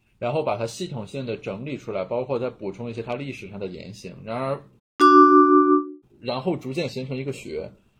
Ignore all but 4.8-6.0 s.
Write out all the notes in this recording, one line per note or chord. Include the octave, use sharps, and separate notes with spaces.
D4 F#4 D6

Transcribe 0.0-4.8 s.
然后把它系统性的整理出来，包括再补充一些他历史上的言行，然而。